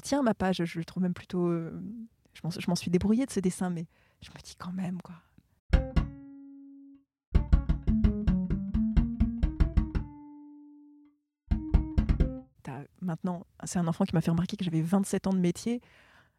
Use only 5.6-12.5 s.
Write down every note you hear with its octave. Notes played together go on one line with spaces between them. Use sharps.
C4
C#4
D4
C#4
C#4
A3
G#3
F#3
G3
A3
A#3
A#3
D#4
E4
D#4
D4
D#4
D#4
C#4
C#4
C4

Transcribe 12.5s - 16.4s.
Maintenant, c'est un enfant qui m'a fait remarquer que j'avais 27 ans de métier,